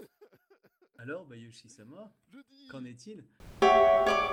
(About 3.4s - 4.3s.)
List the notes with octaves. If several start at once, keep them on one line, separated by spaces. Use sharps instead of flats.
G4 C#5 E5 F#5
C#5 D5 D6